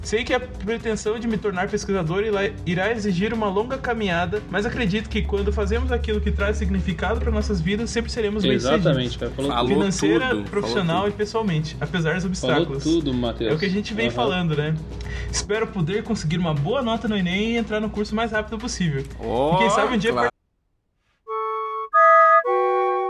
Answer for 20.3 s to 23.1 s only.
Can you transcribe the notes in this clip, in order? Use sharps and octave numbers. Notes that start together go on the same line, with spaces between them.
A4 C#6
E5 D#6 G#6
F#4 B4 G5 C#6